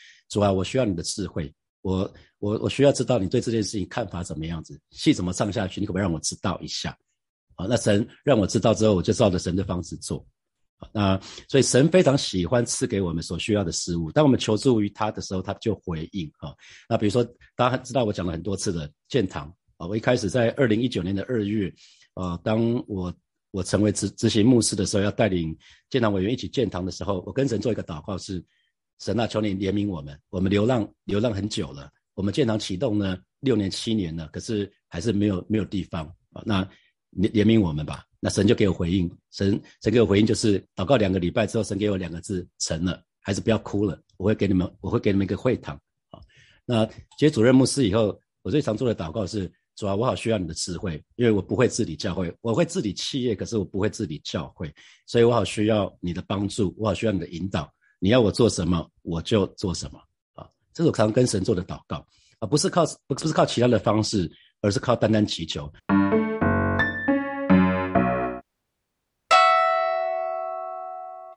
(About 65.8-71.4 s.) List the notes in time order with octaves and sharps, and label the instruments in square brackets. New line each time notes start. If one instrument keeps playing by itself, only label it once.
[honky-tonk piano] G2
A3
F#1
A6
C#4
F#2
B1
[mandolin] F#4 E5